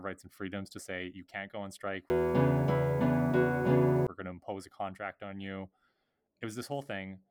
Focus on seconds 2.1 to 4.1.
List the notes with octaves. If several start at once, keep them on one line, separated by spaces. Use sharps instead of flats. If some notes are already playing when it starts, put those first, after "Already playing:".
Already playing: E2 E3 F#4
C#3 E3 B3 D4
E2 E4
C#3 E3 B3 D4
E2 F#4
C#3 E3 B3 D4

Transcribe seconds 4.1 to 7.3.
We're going to impose a contract on you. It was this whole thing.